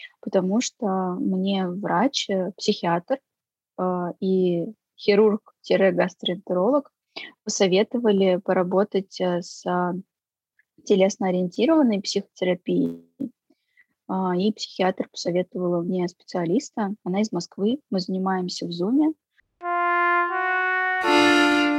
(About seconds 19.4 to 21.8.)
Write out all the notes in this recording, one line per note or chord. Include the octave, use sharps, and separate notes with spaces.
F4
F#4
D4 F4 A4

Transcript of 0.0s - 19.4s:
потому что мне врач, э, психиатр а, и хирург-гастроэнтеролог посоветовали поработать э, с телесно-ориентированной психотерапией. А, и психиатр посоветовала мне специалиста. Она из Москвы. Мы занимаемся в Зуме,